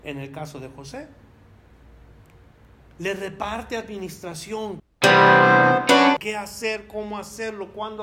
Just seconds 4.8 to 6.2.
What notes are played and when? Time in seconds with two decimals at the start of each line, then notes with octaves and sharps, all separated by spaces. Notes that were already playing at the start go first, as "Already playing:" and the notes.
5.04 C3 E3 G3 B3 C5
5.89 C#4 D4 F#4 B4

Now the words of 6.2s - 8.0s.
qué hacer, cómo hacerlo, cuándo